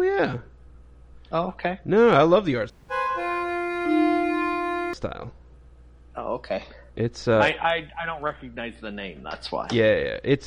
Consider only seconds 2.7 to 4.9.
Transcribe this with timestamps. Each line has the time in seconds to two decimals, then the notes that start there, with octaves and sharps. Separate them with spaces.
2.90 B4 C5 G#5
3.17 F4
3.85 D#4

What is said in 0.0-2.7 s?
yeah, Oh, okay. no, I love the art